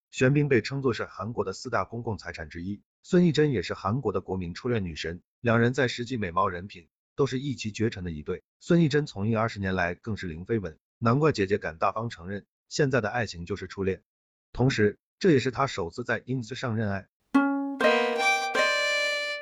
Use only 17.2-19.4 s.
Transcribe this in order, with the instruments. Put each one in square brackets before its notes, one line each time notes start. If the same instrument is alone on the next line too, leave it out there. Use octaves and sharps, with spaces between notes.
[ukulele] C#4
[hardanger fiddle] A#3 B3 [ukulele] C5 D#5
[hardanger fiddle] G5 D6
[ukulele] C5 D#5 [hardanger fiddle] D5